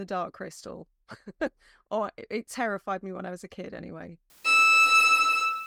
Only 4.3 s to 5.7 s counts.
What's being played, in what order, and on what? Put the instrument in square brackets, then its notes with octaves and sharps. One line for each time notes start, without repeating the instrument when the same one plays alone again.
[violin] E6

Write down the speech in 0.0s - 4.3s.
the Dark Crystal. oh, it, it terrified me when I was a kid. Anyway.